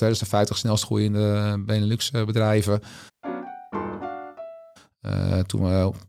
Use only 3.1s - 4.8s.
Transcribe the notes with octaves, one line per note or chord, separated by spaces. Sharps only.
F#3 B3 C#4 D4 F5
F#5 G5
E1 G2 A#2 D#4 A4 C6
D4 F#4 F5
E5